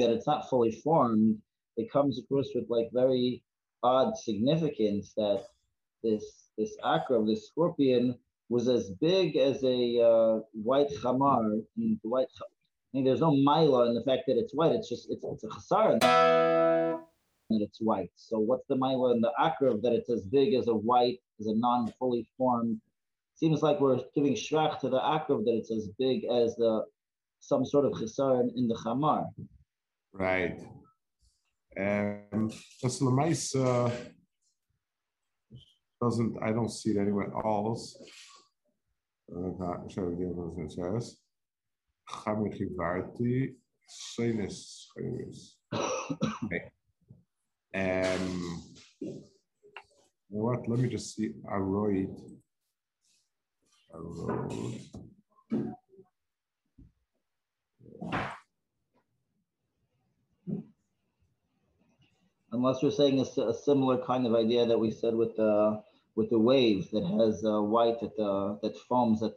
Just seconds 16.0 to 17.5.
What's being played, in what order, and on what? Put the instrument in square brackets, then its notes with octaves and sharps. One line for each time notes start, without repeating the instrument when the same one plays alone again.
[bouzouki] E3 B3 E4